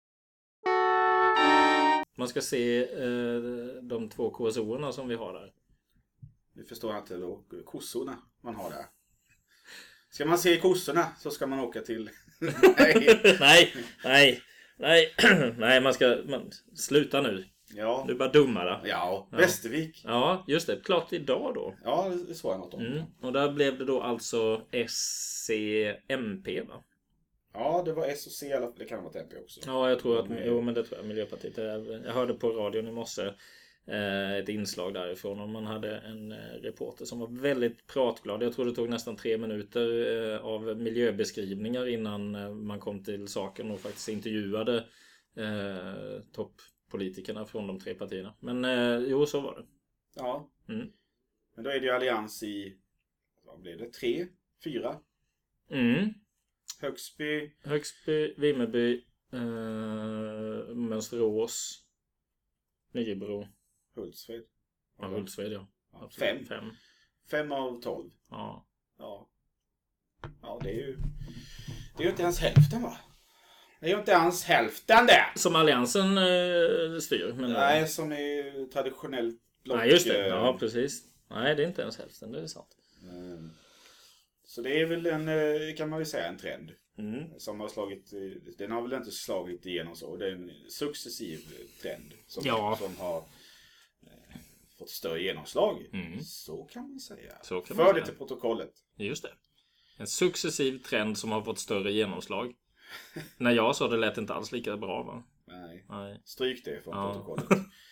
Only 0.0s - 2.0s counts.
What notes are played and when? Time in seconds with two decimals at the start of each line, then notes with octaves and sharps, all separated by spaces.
0.66 F#4 A4
1.36 D4 D#4 F#4 G5 A#5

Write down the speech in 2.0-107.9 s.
man ska se eh, de två KSO-erna som vi har där. Nu förstår jag inte då. Kossorna man har där. Ska man se kossorna så ska man åka till... Nej. nej, nej, nej, nej, man ska... Man, sluta nu. Ja. Du är bara dummare. Ja. Västervik. Ja, just det. Klart idag då. Ja, det såg jag något om. Mm. Och där blev det då alltså SCMP va? Ja, det var S och C. Det kan vara MP också. Ja, jag tror att... Mm. Jo, men det tror jag. Miljöpartiet. Jag hörde på radion i morse eh, ett inslag därifrån och man hade en eh, reporter som var väldigt pratglad. Jag tror det tog nästan tre minuter eh, av miljöbeskrivningar innan eh, man kom till saken och faktiskt intervjuade eh, toppolitikerna från de tre partierna. Men eh, jo, så var det. Ja. Mm. Men då är det ju allians i... Vad blev det? Tre? Fyra? Mm. Högsby. Högsby, Vimmerby, eh, Mönsterås, Nybro. Hultsfred. Ja, Hultsfred ja. Fem. Fem. Fem av tolv. Ja. Ja. Ja, det är ju... Det är ju inte ens hälften va? Det är ju inte ens hälften det! Som Alliansen eh, styr. Men, Nej, som är traditionellt block... Nej, just det. eh, Ja, precis. Nej, det är inte ens hälften. Det är sant. eh, Så det är väl en, eh, kan man väl säga, en trend. Mm. Som har slagit, den har väl inte slagit igenom så. Det är en successiv trend som, ja. som har eh, fått större genomslag. Mm. Så kan man säga. Så kan För man det till protokollet. Just det. En successiv trend som har fått större genomslag. När jag sa det lät inte alls lika bra va? Nej. Nej. Stryk det från ja. protokollet.